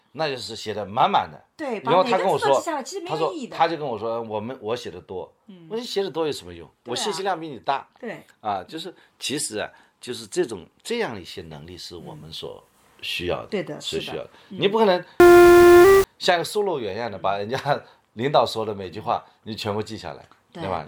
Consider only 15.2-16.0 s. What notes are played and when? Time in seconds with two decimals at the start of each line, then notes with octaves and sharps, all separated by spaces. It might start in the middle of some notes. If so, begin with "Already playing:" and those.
Already playing: F4
15.84 G4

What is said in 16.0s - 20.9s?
像个售楼员一样的把人家领导说的每句话你全部记下来，对吧？